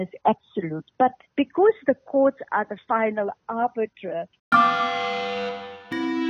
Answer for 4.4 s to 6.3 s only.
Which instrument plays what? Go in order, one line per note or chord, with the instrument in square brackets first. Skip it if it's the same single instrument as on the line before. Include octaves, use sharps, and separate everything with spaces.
[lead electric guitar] B4 G5 [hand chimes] F5 A6 [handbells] D6 F6
[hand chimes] C4 A#6 [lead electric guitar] E4